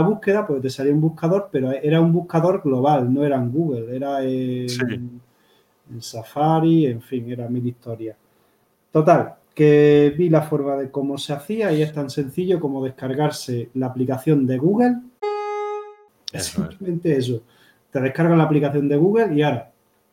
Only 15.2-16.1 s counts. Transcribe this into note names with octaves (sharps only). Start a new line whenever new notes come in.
G#4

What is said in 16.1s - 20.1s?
Es simplemente eso. Te descargas la aplicación de Google y ahora